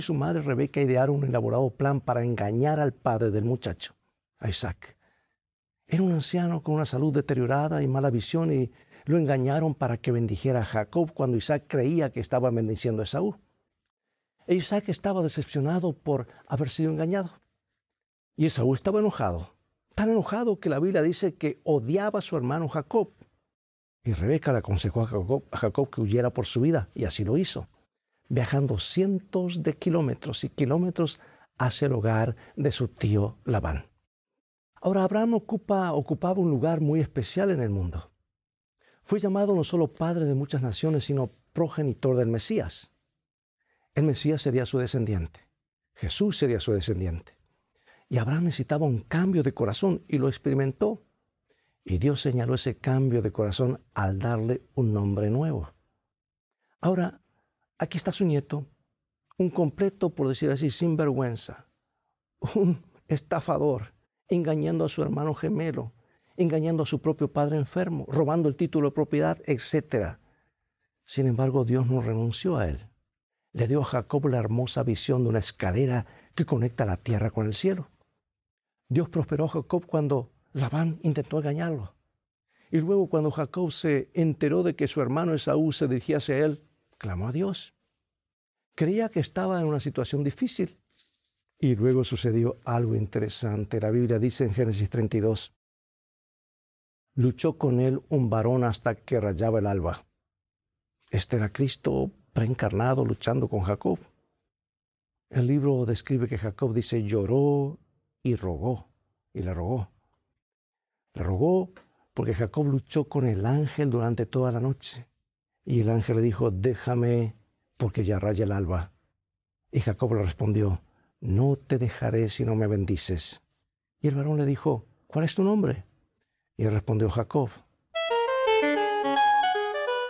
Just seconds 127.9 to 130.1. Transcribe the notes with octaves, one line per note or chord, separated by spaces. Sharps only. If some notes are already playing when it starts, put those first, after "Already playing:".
E5
A#4
C5
A4
D4
G#4
C#4
G#5
F#5
G#4
D5
B4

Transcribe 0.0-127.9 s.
y su madre Rebeca idearon un elaborado plan para engañar al padre del muchacho, a Isaac. Era un anciano con una salud deteriorada y mala visión y lo engañaron para que bendijera a Jacob cuando Isaac creía que estaba bendiciendo a Esaú. E Isaac estaba decepcionado por haber sido engañado. Y Esaú estaba enojado, tan enojado que la Biblia dice que odiaba a su hermano Jacob. Y Rebeca le aconsejó a Jacob, que huyera por su vida, y así lo hizo, viajando cientos de kilómetros y kilómetros hacia el hogar de su tío Labán. Ahora Abraham ocupa, ocupaba un lugar muy especial en el mundo. Fue llamado no solo padre de muchas naciones, sino progenitor del Mesías. El Mesías sería su descendiente. Jesús sería su descendiente. Y Abraham necesitaba un cambio de corazón y lo experimentó. Y Dios señaló ese cambio de corazón al darle un nombre nuevo. Ahora, aquí está su nieto, un completo, por decir así, sinvergüenza, un estafador, engañando a su hermano gemelo, engañando a su propio padre enfermo, robando el título de propiedad, etc. Sin embargo, Dios no renunció a él. Le dio a Jacob la hermosa visión de una escalera que conecta la tierra con el cielo. Dios prosperó a Jacob cuando Labán intentó engañarlo. Y luego cuando Jacob se enteró de que su hermano Esaú se dirigía hacia él, clamó a Dios. Creía que estaba en una situación difícil, y luego sucedió algo interesante. La Biblia dice en Génesis 32, luchó con él un varón hasta que rayaba el alba. Este era Cristo preencarnado luchando con Jacob. El libro describe que Jacob dice lloró y rogó, y le rogó. Le rogó porque Jacob luchó con el ángel durante toda la noche. Y el ángel le dijo, déjame porque ya raya el alba. Y Jacob le respondió, no te dejaré si no me bendices. Y el varón le dijo, ¿cuál es tu nombre? Y respondió Jacob.